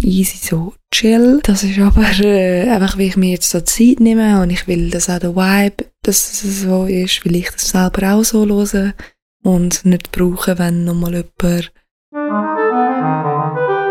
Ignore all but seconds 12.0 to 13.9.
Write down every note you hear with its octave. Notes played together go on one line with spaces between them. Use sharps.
D4
G#3
D#4
A4
B3
C4
D#3
D3
D#3
B4
G4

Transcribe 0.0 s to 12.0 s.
easy, so chill. Das ist aber äh, einfach, wie ich mir jetzt so Zeit nehme und ich will, dass auch der Vibe, dass es so ist, will ich das selber auch so hören und nicht brauchen, wenn nochmal jemand